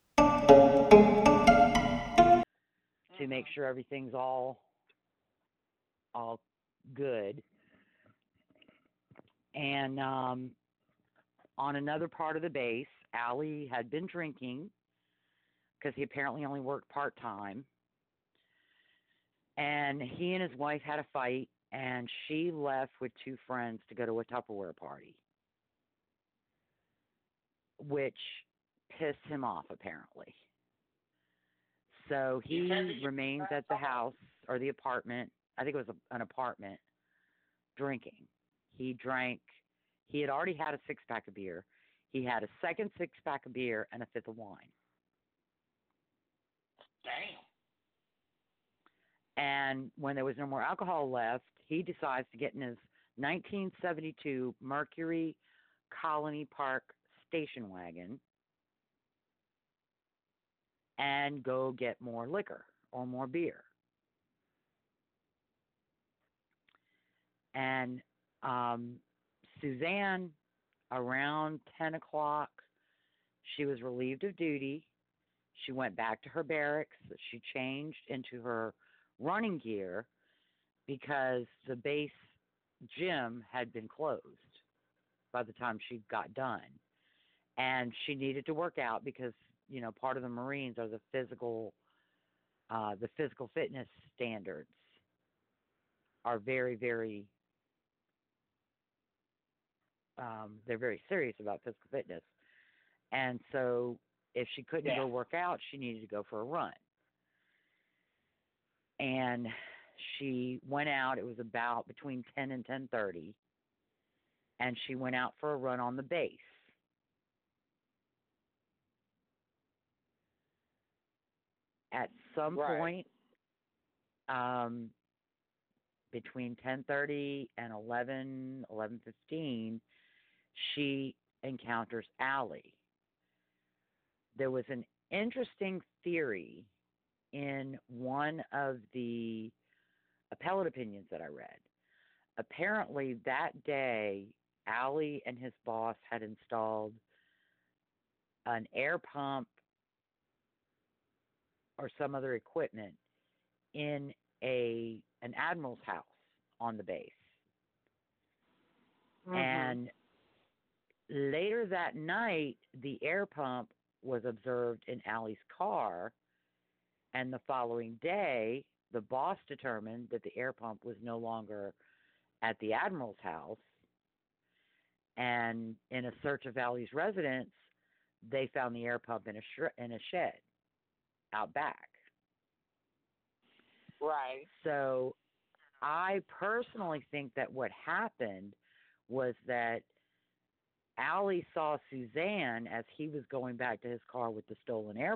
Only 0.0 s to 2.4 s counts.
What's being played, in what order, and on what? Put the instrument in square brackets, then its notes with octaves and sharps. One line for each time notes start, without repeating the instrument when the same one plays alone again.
[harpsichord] D4
C#3
G#3
D4
F5
B5
F4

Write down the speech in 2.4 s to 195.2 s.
to make sure everything's all all good. And um, on another part of the base, Alley had been drinking because he apparently only worked part time. And he and his wife had a fight, and she left with two friends to go to a Tupperware party, which pissed him off apparently. So he remains at the house or the apartment. I think it was a, an apartment drinking. He drank, he had already had a six pack of beer. He had a second six pack of beer and a fifth of wine. Damn. And when there was no more alcohol left, he decides to get in his 1972 Mercury Colony Park station wagon and go get more liquor or more beer. And um, Suzanne, around 10 o'clock, she was relieved of duty. She went back to her barracks. She changed into her running gear because the base gym had been closed by the time she got done. And she needed to work out because you know part of the Marines are the physical uh, the physical fitness standards are very very um, they're very serious about physical fitness, and so if she couldn't Yeah. go work out, she needed to go for a run. And she went out. It was about between ten and ten thirty, and she went out for a run on the base. At some Right. point, um, between 10:30 and 11, 11:15, she encounters Alley. There was an interesting theory in one of the appellate opinions that I read. Apparently, that day, Alley and his boss had installed an air pump or some other equipment in a an admiral's house on the base. Mm-hmm. And later that night, the air pump was observed in Alley's car. And the following day, the boss determined that the air pump was no longer at the admiral's house. And in a search of Alley's residence, they found the air pump in a sh- in a shed out back. Right. So I personally think that what happened was that Alley saw Suzanne as he was going back to his car with the stolen air